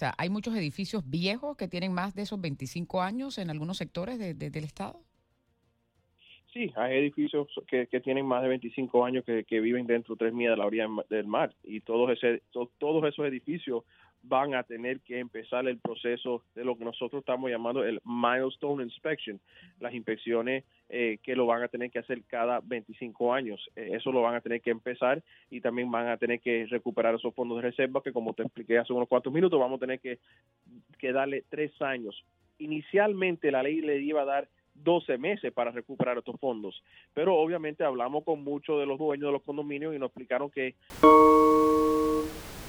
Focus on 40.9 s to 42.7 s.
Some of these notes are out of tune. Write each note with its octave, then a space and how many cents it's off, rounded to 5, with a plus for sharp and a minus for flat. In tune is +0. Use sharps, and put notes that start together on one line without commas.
D#4 +0 A#4 -25 C#6 +0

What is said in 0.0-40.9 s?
Ah, ¿Hay muchos edificios viejos que tienen más de esos 25 años en algunos sectores del Estado? Sí, hay edificios que, tienen más de 25 años que, viven dentro de tres millas de la orilla del mar y todos, ese, todos esos edificios van a tener que empezar el proceso de lo que nosotros estamos llamando el milestone inspection, las inspecciones eh, que lo van a tener que hacer cada 25 años. Eh, eso lo van a tener que empezar y también van a tener que recuperar esos fondos de reserva que como te expliqué hace unos cuantos minutos, vamos a tener que, que darle tres años. Inicialmente la ley le iba a dar 12 meses para recuperar estos fondos. Pero obviamente hablamos con muchos de los dueños de los condominios y nos explicaron que